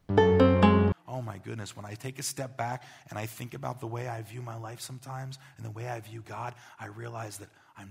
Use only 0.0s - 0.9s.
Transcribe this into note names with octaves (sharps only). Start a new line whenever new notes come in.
G2
F#2 A4
C4
G#3